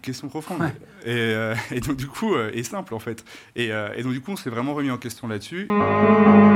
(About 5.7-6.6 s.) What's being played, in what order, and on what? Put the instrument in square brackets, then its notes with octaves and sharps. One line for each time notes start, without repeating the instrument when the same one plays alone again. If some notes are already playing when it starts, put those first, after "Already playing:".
Already playing: [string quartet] G#3
[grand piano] G#1
A3
G#1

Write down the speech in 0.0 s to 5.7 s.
Question profonde. Et, euh, et donc, du coup, euh, et simple, en fait. Et, euh, et donc, du coup, on s'est vraiment remis en question là-dessus.